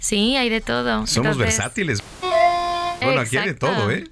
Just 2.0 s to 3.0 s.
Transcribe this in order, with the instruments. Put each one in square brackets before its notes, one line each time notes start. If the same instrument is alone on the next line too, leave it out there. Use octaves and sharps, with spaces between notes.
[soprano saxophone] F#4
[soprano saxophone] F4 [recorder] E5
[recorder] F5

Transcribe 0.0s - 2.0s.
Sí, hay de todo. Somos versátiles.